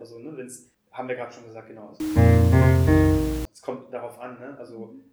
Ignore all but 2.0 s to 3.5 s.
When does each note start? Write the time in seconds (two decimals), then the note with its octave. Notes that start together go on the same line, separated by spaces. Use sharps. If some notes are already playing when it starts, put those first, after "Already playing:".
Already playing: D#4
2.16 F2 A#2
2.39 F2
2.52 C3
2.63 F2
2.87 A#1 D#3
3.11 A#1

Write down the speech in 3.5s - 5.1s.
Es kommt darauf an, ne? also mhm.